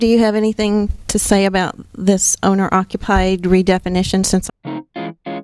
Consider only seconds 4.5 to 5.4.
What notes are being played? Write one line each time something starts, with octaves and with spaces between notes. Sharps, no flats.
C#3 F3 A3 C4 D#4
E3 G#3 C#4 F4
E3 G#3 C#4 F4